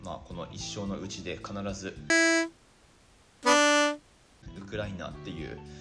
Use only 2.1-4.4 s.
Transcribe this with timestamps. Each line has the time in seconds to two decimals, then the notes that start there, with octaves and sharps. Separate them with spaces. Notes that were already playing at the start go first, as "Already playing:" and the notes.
Already playing: E4
3.45 B3 D4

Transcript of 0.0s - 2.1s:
まあ、この一生のうちで必ず